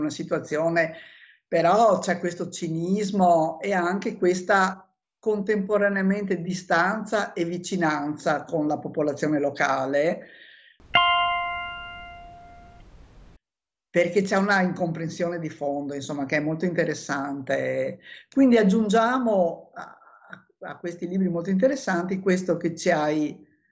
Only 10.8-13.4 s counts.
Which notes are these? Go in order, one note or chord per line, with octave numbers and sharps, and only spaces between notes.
F5 C6